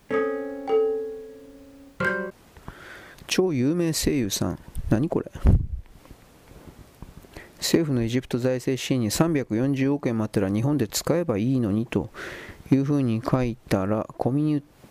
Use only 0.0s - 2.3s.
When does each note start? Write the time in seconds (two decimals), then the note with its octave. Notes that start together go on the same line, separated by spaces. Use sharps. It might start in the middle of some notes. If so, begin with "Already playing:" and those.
0.11 C4 C#4 A4 D#6
0.68 A4 G5
2.00 F#3 G3 C5 F6 G6